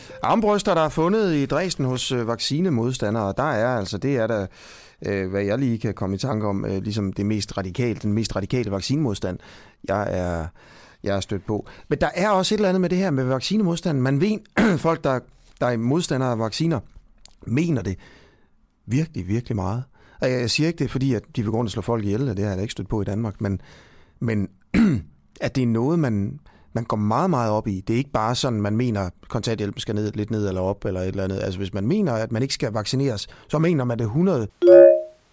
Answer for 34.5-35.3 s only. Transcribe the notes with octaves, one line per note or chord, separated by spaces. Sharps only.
F4
C#5
D#5